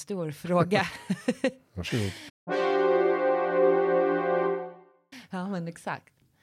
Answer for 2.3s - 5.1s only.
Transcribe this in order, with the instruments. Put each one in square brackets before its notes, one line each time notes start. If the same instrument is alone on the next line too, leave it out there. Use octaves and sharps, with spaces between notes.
[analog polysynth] F3 D4 F#4 G4 C5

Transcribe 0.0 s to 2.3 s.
stor fråga. Varsågod.